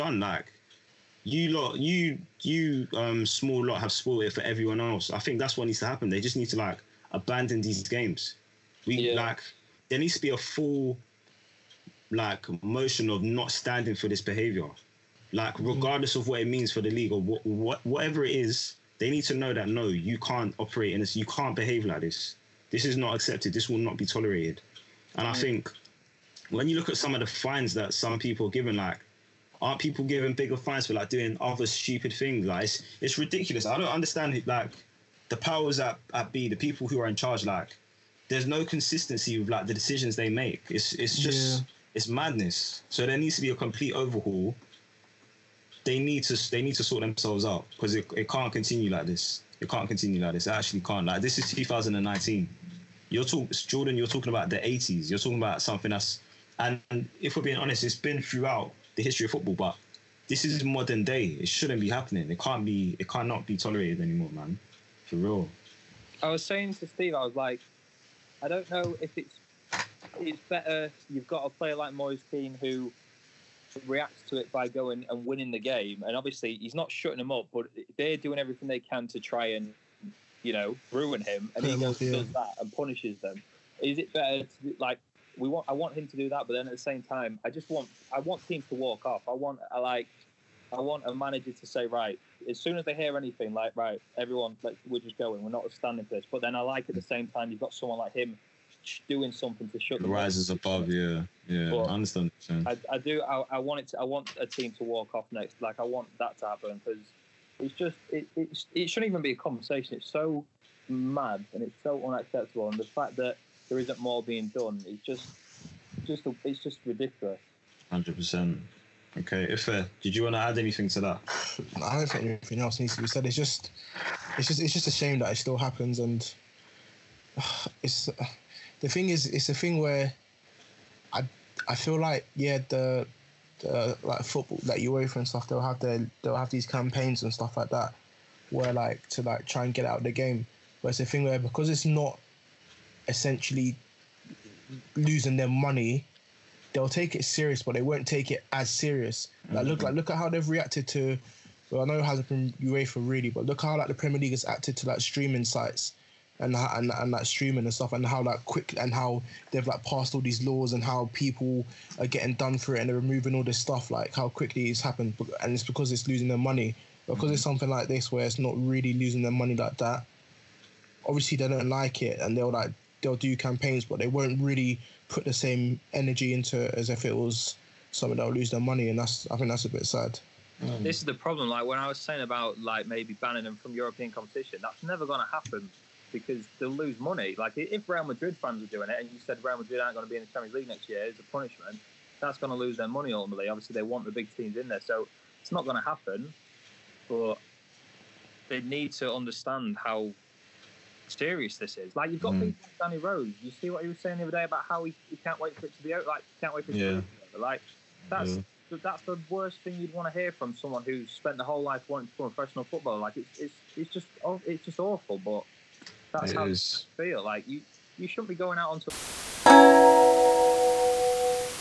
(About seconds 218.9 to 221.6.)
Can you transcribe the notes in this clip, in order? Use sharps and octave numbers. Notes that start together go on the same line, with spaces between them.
C#4 E4 B4 F#5 A#5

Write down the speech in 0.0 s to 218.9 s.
done. Like you lot, you you um small lot have spoiled it for everyone else. I think that's what needs to happen. They just need to like abandon these games. We Yeah. like there needs to be a full like motion of not standing for this behavior. Like regardless of what it means for the league or what, what whatever it is, they need to know that no, you can't operate in this. You can't behave like this. This is not accepted. This will not be tolerated. And I think when you look at some of the fines that some people are given, like aren't people given bigger fines for like doing other stupid things? Like it's, it's ridiculous. I don't understand like the powers at, at B, the people who are in charge, like there's no consistency with like the decisions they make. It's it's just Yeah. it's madness. So there needs to be a complete overhaul. They need to they need to sort themselves out because it, it can't continue like this. It can't continue like this. It actually can't. Like this is 2019. You're talking Jordan. You're talking about the 80s. You're talking about something that's and, if we're being honest, it's been throughout the history of football. But this is modern day. It shouldn't be happening. It can't be. It cannot be tolerated anymore, man. For real. I was saying to Steve, I was like, I don't know if it's it's better. You've got a player like Moise Kean who reacts to it by going and winning the game, and obviously he's not shutting them up, but they're doing everything they can to try and you know ruin him, and he goes off, and yeah. does that and punishes them. Is it better to like? We want. I want him to do that, but then at the same time, I just want. I want teams to walk off. I want. I like. I want a manager to say, right, as soon as they hear anything, like, right, everyone, let's, we're just going. We're not standing for this. But then I like at the same time, you've got someone like him doing something to shut the rises above. Yeah, yeah. Well, I understand. what you're. I, I do. I, I want it. To, I want a team to walk off next. Like I want that to happen because It's just it, it, it shouldn't even be a conversation. It's so mad and it's so unacceptable, and the fact that there isn't more being done is just just it's just ridiculous. Hundred percent. Okay, if uh, did you want to add anything to that? I don't think anything else needs to be said. It's just, it's just, it's just a shame that it still happens, and it's the thing is, it's a thing where I, I feel like yeah, the, the like football, like UEFA and stuff, they'll have their, they'll have these campaigns and stuff like that, where like to like try and get out of the game. But it's a thing where because it's not essentially losing their money they'll take it serious, but they won't take it as serious. Like look, mm-hmm. like look at how they've reacted to. Well, I know it hasn't been UEFA really, but look how like the Premier League has acted to like streaming sites and how- and and like streaming and stuff, and how like quick and how they've like passed all these laws and how people are getting done for it and they're removing all this stuff. Like how quickly it's happened, and it's because it's losing their money. Because it's mm-hmm. something like this where it's not really losing their money like that. Obviously, they don't like it, and they'll like they'll do campaigns, but they won't really put the same energy into it as if it was something that'll lose their money, and that's I think that's a bit sad. This is the problem. Like when I was saying about like maybe banning them from European competition, that's never going to happen because they'll lose money. Like if Real Madrid fans are doing it, and you said Real Madrid aren't going to be in the Champions League next year as a punishment, that's going to lose their money ultimately. Obviously, they want the big teams in there, so it's not going to happen. But they need to understand how serious this is. Like you've got Mm. people like Danny Rose. You see what he was saying the other day about how he, he can't wait for it to be out. Like can't wait for it Yeah. to be over. Like that's Yeah. that's the worst thing you'd want to hear from someone who's spent the whole life wanting to become a professional footballer. Like it's it's it's just it's just awful. But that's It how is. I feel. Like you you shouldn't be going out onto